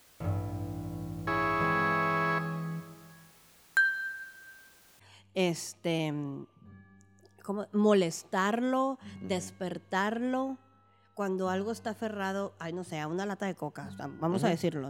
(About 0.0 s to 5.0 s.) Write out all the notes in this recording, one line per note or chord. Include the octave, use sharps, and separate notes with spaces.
A1 G2
E4 G#4 C#5
E3 G#3 C4
G6